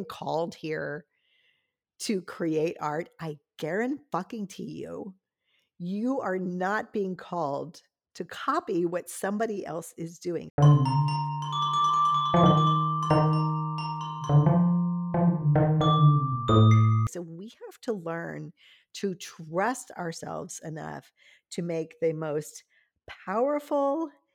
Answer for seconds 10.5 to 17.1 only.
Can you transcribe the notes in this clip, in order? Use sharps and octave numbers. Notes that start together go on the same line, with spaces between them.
D3 C6
C3
A#5
D3
A#5
C6
D6
C6
D#3 D6
C6
D6
D3 C6
D6
C6
F3 D6
D#3 C6
D6
C6
C6
D#3 A#5
A#5
A#5
C6
C3 C6
D3
D#3
F3
F3
D#3
D3
D#3
D#3 D6
D3
C3
A#2
A2 D#6
C7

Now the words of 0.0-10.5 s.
called here to create art i guarantee you you are not being called to copy what somebody else is doing.